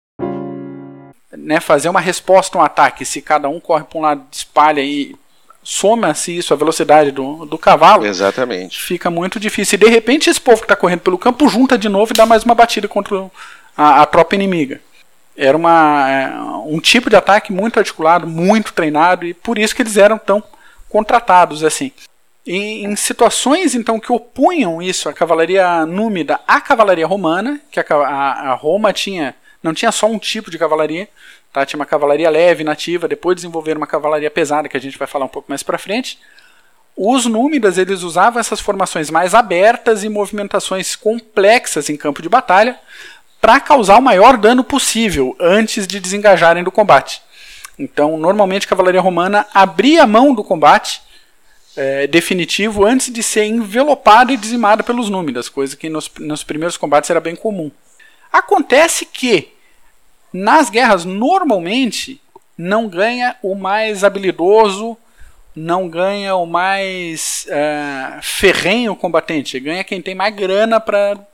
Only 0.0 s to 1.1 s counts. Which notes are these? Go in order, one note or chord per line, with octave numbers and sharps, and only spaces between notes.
C#3 G3 C#4 F4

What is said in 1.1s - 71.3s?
né, fazer uma resposta a um ataque, se cada um corre para um lado, espalha e soma-se isso a velocidade do, do cavalo, Exatamente. fica muito difícil. E de repente esse povo que está correndo pelo campo junta de novo e dá mais uma batida contra a, a tropa inimiga. Era uma, é, um tipo de ataque muito articulado, muito treinado, e por isso que eles eram tão contratados assim. Em situações então que opunham isso, a cavalaria númida à cavalaria romana, que a, a, a Roma tinha não tinha só um tipo de cavalaria, tá? tinha uma cavalaria leve, nativa, depois desenvolveram uma cavalaria pesada, que a gente vai falar um pouco mais para frente. Os númidas eles usavam essas formações mais abertas e movimentações complexas em campo de batalha para causar o maior dano possível antes de desengajarem do combate. Então, normalmente a cavalaria romana abria a mão do combate é, definitivo antes de ser envelopada e dizimada pelos númidas, coisa que nos, nos primeiros combates era bem comum. Acontece que nas guerras normalmente não ganha o mais habilidoso, não ganha o mais uh, ferrenho combatente, ganha quem tem mais grana para